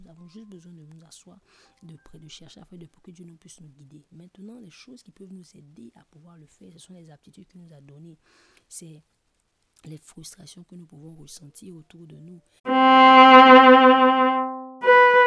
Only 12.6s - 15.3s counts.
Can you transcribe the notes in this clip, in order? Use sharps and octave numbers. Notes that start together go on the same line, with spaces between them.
C4
B4